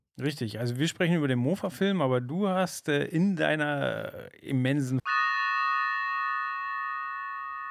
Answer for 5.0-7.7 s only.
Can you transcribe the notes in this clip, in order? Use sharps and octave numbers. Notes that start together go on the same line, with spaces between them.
C#6 D#6 F#6 A6 A#6 E7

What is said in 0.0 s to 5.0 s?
Richtig, also wir sprechen über den Mofa-Film, aber du hast äh, in deiner äh, immensen